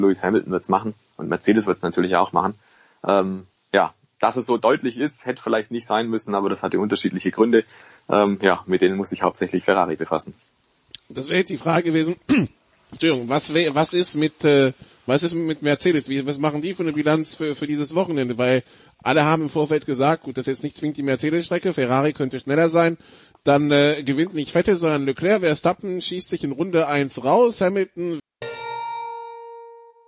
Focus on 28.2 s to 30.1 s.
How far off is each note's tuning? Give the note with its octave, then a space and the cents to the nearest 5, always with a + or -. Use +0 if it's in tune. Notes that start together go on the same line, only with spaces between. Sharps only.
A#4 +0 A5 +25